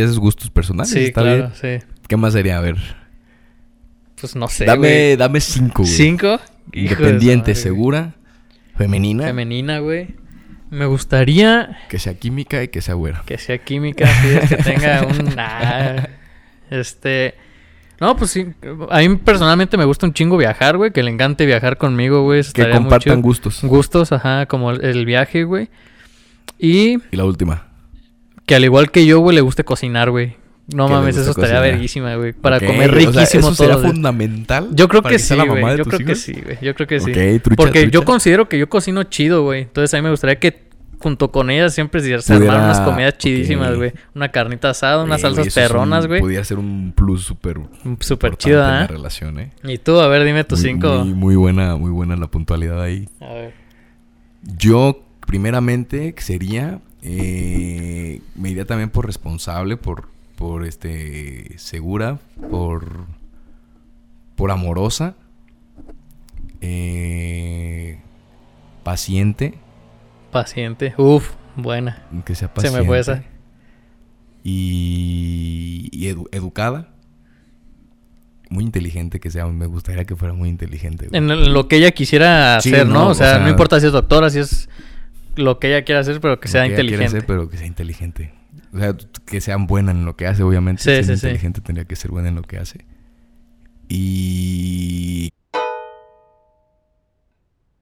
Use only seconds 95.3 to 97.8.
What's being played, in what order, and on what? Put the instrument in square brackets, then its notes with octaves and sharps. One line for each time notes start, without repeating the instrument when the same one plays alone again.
[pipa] A4 B4 D#5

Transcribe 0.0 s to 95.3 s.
es gustos personales. Sí, está claro, bien. sí. ¿Qué más sería? A ver. Pues no sé, dame, güey. dame cinco, güey. ¿Cinco? Independiente, segura, femenina. Femenina, güey. Me gustaría que sea química y que sea güera. que sea química, sí, que tenga un... ah, este... No, pues sí. A mí personalmente me gusta un chingo viajar, güey. Que le encante viajar conmigo, güey. Que compartan gustos. Gustos, ajá, como el viaje, güey. Y Y la última. que al igual que yo, güey, le guste cocinar, güey. No mames, eso estaría verguísima, güey. Para comer o sea, riquísimo ¿Eso será todo. güey. fundamental? Yo creo que sí, güey. Yo creo que sí, güey. Yo creo que sí. Trucha, Porque yo considero que yo cocino chido, güey. Entonces a mí me gustaría que junto con ella siempre se Pudiera- unas comidas chidísimas, güey. Una carnita asada, unas salsas eso perronas, güey. Pudiera ser un plus súper Súper chido, en la ¿ah? relación, ¿eh? Y tú, a ver, dime tus Muy- cinco. Muy, muy buena, muy buena la puntualidad ahí. A ver. Yo, primeramente, sería... eh, me iría también por responsable, por, por este segura, por por amorosa, eh, paciente, Paciente. Uf, buena. que sea Se paciente. me fue esa. Y, y edu- educada. Muy inteligente que sea. Me gustaría que fuera muy inteligente. güey. En lo que ella quisiera Sí, hacer, ¿no? no, O sea, o sea- no importa si es doctora, si es lo que ella quiera hacer, pero que Lo sea quiera inteligente. hacer, pero que sea inteligente. O sea, que sea buena en lo que hace, obviamente. Sí, Si es sí, sí. inteligente tendría que ser buena en lo que hace. Y